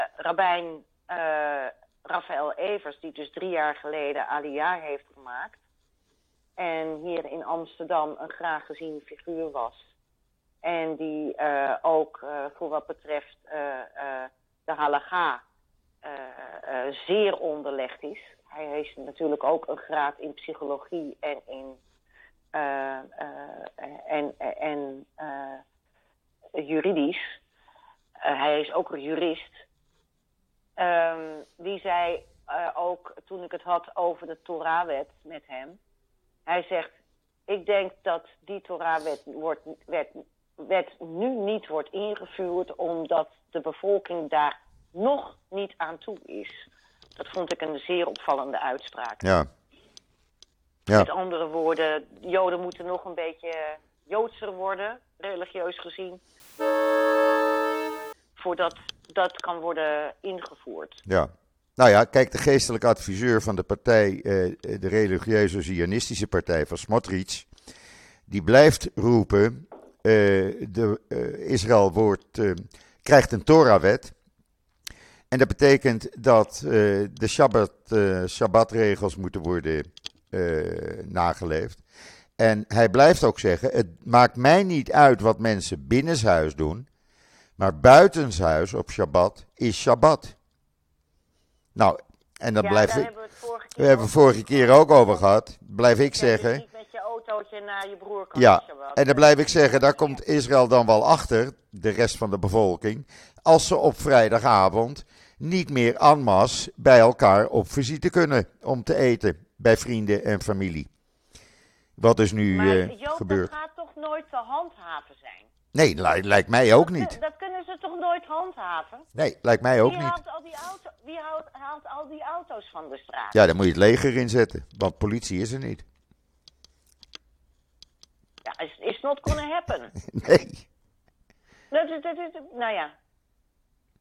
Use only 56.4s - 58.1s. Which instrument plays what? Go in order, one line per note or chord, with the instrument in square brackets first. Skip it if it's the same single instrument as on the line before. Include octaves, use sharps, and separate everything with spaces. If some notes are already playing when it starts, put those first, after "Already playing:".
[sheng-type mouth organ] D#4 A4 [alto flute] C#5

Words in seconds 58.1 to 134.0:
voordat dat kan worden ingevoerd. Ja. Nou ja, kijk, de geestelijke adviseur van de partij, eh, de religieuze Zionistische partij van Smotrich, die blijft roepen, eh, de, eh, Israël wordt, krijgt een Torah-wet. En dat betekent dat eh, de Shabbat, eh, Shabbatregels moeten worden eh, nageleefd. En hij blijft ook zeggen, het maakt mij niet uit wat mensen binnenshuis doen, maar buitenshuis op Shabbat is Shabbat. Nou, en dan ja, blijf ik, hebben we het vorige keer we hebben ook vorige keer ook over gehad, blijf ik je zeggen. niet met je autootje naar je broer kan Ja, en dan blijf ik zeggen, daar komt Israël dan wel achter, de rest van de bevolking, als ze op vrijdagavond niet meer en masse bij elkaar op visite kunnen om te eten bij vrienden en familie. Wat dus nu Maar eh, Joop, gebeurt. dat gaat toch nooit te handhaven zijn? Nee, li- lijkt mij ook niet. Dat kunnen ze toch nooit handhaven? Nee, lijkt mij ook wie, niet. Haalt al die auto, wie haalt, haalt al die auto's van de straat? Ja, dan moet je het leger inzetten, want politie is er niet. Ja, is, is not gonna happen. Nee. Dat is- dat is- nou ja.